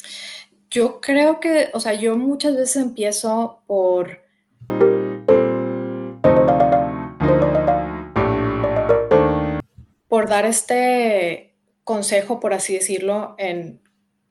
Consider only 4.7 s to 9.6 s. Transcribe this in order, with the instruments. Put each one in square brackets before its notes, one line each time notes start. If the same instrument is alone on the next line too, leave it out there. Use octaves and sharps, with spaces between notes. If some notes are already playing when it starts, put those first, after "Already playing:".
Already playing: [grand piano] A#2 G3 C4 D#4
[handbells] G4 A#4
[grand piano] A#2 G3 C4 [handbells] A4 C5
[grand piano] D2 C3 F3 A3 D#4 [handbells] C5 D#5
[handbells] C5 D#5
D5 F5
D5 F5
D5 F5
[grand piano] D2 D3 F3 A#3 D#4
[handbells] C5
D5
D#5
D5 F5
[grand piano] A#1 A2 A3 D4 G4
[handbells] D5
D#5
A#4 D5
[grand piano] D#2 D#3 A3 D4 [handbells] A4 C5